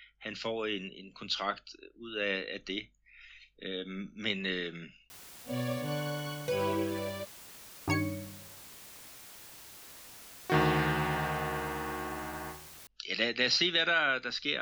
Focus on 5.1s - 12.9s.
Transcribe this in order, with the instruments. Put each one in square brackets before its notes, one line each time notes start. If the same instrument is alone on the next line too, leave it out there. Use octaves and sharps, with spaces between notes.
[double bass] B2 B3 [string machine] C#5 D5
[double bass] D3 [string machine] C#6 F#6
[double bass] G2 [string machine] E4 G4 C#5 [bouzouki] B4
[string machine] D5
[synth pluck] G2 D#3 C#5 C#7
[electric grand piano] D2 D#3 F#4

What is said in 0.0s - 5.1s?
han får en, en kontrakt ud af, af det. Øh, men øh,